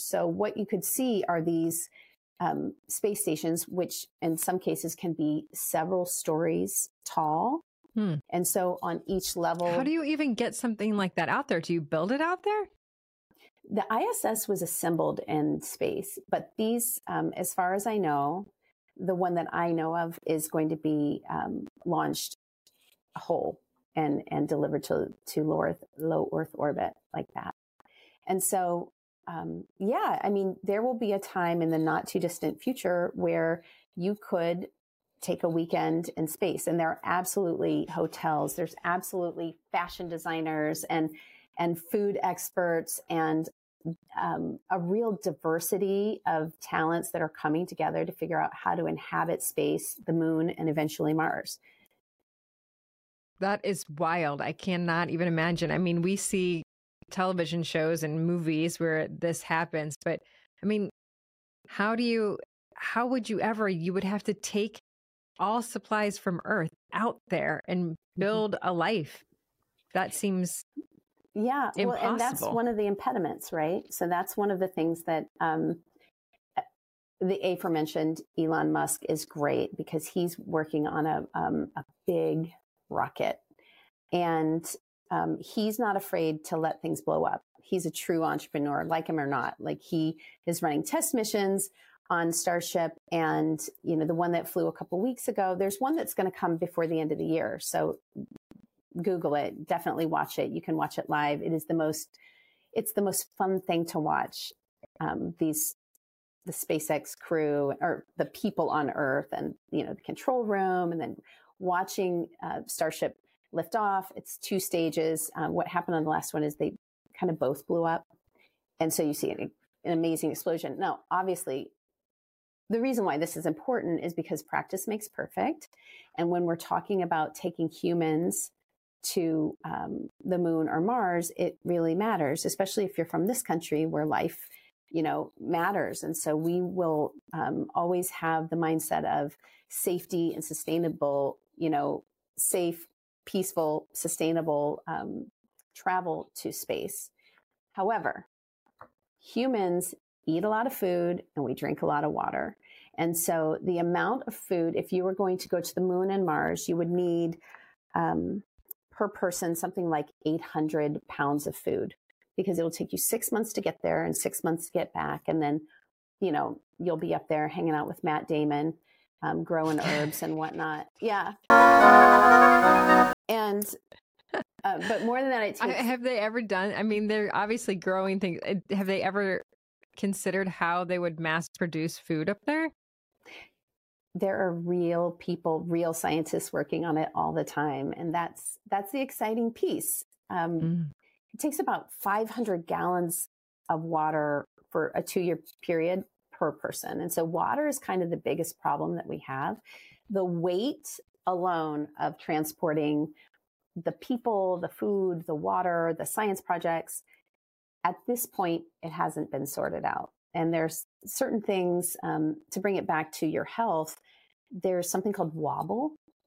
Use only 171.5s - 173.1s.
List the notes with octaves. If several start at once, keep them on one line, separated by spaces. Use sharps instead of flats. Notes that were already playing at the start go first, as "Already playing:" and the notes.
Already playing: A#3 C#4 F4
B4
G#3 B3 F4 F#5
C#5
B4
B3 F4 G#4
A#4
C#5
F5
F#3 B3 D#4 F#5
G#5
A#5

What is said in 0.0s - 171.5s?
So what you could see are these um, space stations, which in some cases can be several stories tall. Hmm. And so on each level. How do you even get something like that out there? Do you build it out there? The ISS was assembled in space, but these, um, as far as I know, the one that I know of is going to be um, launched whole and and delivered to to low Earth, low Earth orbit like that. And so, um, yeah, I mean, there will be a time in the not too distant future where you could take a weekend in space, and there are absolutely hotels. There's absolutely fashion designers and and food experts and um, a real diversity of talents that are coming together to figure out how to inhabit space, the moon, and eventually Mars. That is wild. I cannot even imagine. I mean, we see television shows and movies where this happens, but I mean, how do you, how would you ever, you would have to take all supplies from Earth out there and mm-hmm. build a life. That seems yeah, Impossible. well, and that's one of the impediments, right? So that's one of the things that um, the aforementioned Elon Musk is great because he's working on a um, a big rocket, and um, he's not afraid to let things blow up. He's a true entrepreneur, like him or not. Like he is running test missions on Starship, and you know the one that flew a couple weeks ago. There's one that's going to come before the end of the year. So Google it. Definitely watch it. You can watch it live. It is the most, it's the most fun thing to watch. Um, these, the SpaceX crew or the people on Earth and, you know, the control room and then watching uh, Starship lift off. It's two stages. Um, what happened on the last one is they kind of both blew up. And so you see an, an amazing explosion. Now, obviously, the reason why this is important is because practice makes perfect. And when we're talking about taking humans to um, the moon or Mars, it really matters, especially if you're from this country where life you know, matters. And so we will um, always have the mindset of safety and sustainable, you know, safe, peaceful, sustainable um, travel to space. However, humans eat a lot of food and we drink a lot of water. And so the amount of food, if you were going to go to the moon and Mars, you would need um, per person something like 800 pounds of food because it will take you six months to get there and six months to get back. And then, you know, you'll be up there hanging out with Matt Damon, um, growing herbs and whatnot. Yeah.